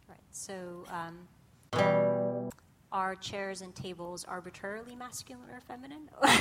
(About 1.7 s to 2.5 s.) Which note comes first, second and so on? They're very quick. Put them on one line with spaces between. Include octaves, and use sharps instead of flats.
B2 E3 G3